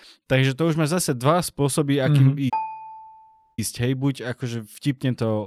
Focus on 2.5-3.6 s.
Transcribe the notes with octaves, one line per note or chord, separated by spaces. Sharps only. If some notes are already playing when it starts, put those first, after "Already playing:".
A5